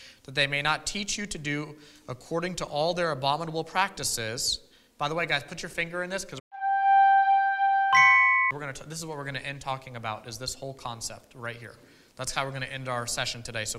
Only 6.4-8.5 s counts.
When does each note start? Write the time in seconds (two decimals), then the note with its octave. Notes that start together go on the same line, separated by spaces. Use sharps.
6.54 G5
7.93 C6 B6 C#7